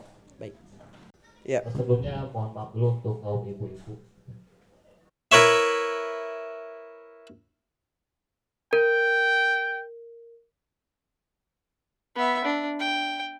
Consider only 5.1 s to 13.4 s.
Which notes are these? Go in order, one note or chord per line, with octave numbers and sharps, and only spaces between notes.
E4 A#4 B4 C#5 E5
A#4 G5
B3 E5
D4
G5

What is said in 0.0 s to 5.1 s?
baik. Ya. Sebelumnya mohon maaf dulu untuk kaum ibu-ibu